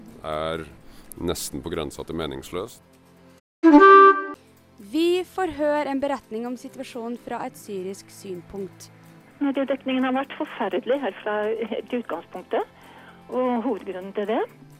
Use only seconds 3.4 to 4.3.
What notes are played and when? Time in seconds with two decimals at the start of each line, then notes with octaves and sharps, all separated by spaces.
3.63 E4
3.71 D4
3.79 G4